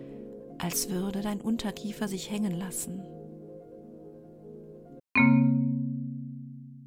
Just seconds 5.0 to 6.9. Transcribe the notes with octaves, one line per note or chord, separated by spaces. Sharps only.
C#3 A#3 C4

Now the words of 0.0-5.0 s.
als würde dein Unterkiefer sich hängen lassen.